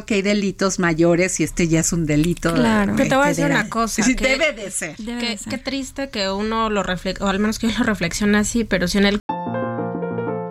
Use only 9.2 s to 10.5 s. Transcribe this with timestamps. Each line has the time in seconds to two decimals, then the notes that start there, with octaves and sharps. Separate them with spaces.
9.29 F3 A5
9.46 A#2
9.54 C5
9.62 A#2
9.78 F3 A#4
9.94 F3
10.02 A#4
10.10 A#2
10.18 A#4
10.27 F3 A4